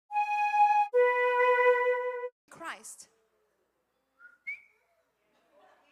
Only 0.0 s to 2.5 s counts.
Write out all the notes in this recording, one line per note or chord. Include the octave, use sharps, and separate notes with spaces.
G#5
B4